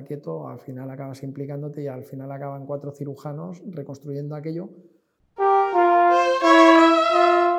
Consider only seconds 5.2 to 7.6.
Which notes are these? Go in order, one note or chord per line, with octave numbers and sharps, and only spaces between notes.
G4 A#4
F4
C5
E4 C#5
E5
F4